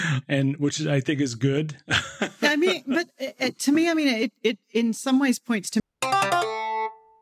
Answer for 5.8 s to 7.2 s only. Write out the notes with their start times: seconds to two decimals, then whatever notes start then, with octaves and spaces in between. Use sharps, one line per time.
6.02 C4
6.12 G4
6.22 G3
6.32 F4
6.42 A3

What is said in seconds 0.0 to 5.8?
and which I think is good. I mean, but it, to me, I mean, it, it in some ways points to